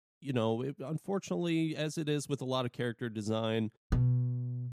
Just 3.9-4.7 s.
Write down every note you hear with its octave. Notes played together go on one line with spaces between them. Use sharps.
B2